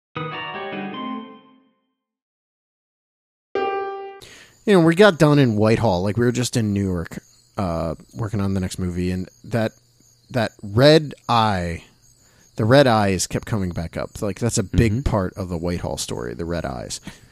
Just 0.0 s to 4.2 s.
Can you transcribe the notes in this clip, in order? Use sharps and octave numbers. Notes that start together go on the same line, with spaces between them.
D#3 B4 D#6
E4 F#4 D5 A#5
G#3 G4 C#5
D3 G3 D#4 F#4
A3 C4 C6
G4